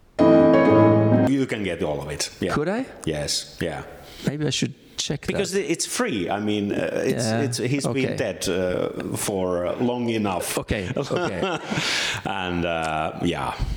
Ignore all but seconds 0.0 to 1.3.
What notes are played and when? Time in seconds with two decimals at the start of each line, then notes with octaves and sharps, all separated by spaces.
0.19 E3 A3 C4 E4 D#5
0.53 C#5
0.65 A2 E3 G#3 D#5
1.11 F#3 C4 D#4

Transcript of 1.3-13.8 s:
You can get all of it. Yeah. Could I? Yes. Yeah. Maybe I should check because that. it's free. I mean, uh, it's, Yeah, it's he's okay. been dead uh, for long enough. Okay, okay. and uh, yeah,